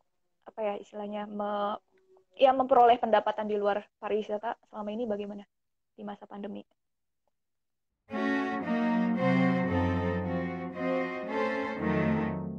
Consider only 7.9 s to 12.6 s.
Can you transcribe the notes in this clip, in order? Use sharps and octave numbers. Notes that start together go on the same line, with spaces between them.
A3 C#4 F#4
F#3 A#3 D#4
C3 F#3 C4 F#4 C5
F#2 F3 C4 D#4 A4
F3 C4 F#4
F3 C4 F#4 C5 D#5
A3 C#4 A4 C5
F2 D#3 F#3 A3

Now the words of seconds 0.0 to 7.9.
apa ya istilahnya me, ya memperoleh pendapatan di luar pariwisata selama ini bagaimana di masa pandemi?